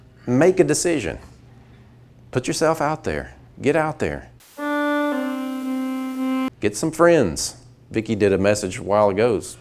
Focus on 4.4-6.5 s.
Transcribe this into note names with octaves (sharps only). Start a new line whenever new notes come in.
D4
C4
C4
C4